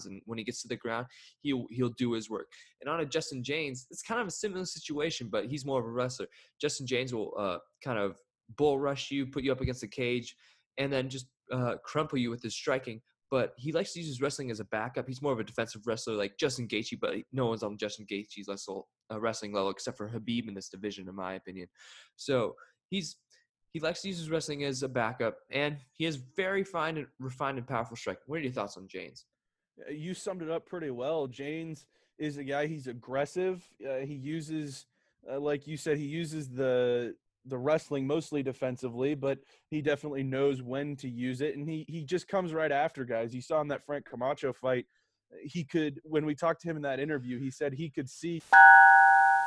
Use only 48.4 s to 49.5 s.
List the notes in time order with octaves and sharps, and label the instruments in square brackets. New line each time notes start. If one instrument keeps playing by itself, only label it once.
[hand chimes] G5 A#5 F#6 G#6